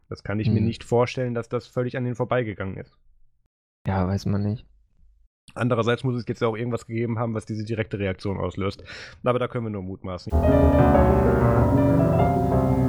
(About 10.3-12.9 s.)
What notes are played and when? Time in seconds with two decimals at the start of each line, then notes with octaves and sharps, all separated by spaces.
10.31 E1
10.43 D#5
10.47 C#3 D5
10.62 E1
10.73 D5
10.79 D2
10.94 B1 C#5
11.09 G3
11.26 A#3
11.41 A#2
11.56 F#1
11.72 C#3
11.77 D5
11.88 E3
11.99 E5
12.04 F#2
12.13 E5
12.19 C2 F5
12.36 F#3
12.51 C2 E5
12.66 B2